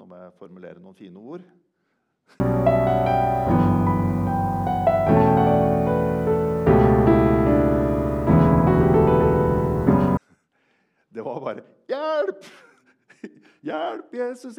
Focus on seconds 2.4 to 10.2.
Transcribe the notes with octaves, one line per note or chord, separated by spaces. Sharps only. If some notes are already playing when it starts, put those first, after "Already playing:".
Already playing: B1 B2 G3 C#4 D5
E5
F#5
G5
G1 F#2 E3 B3
B5
G5
F#5
E5
E2 B2 A3 C#4 G5
A5
G5
F#5
D5
B4
A4
C#2 B2 A3 G4
E4
D4
E1 D2 C#3 E3 B3 E4
F#4
G4
A4
B4
A4
B4
F#2 C#3 G3 B3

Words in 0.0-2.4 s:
nå må jeg formulere noen fine ord.